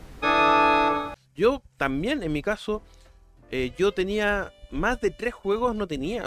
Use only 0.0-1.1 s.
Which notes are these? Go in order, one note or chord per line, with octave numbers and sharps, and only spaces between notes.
E3 D4 A4 G#5 D#6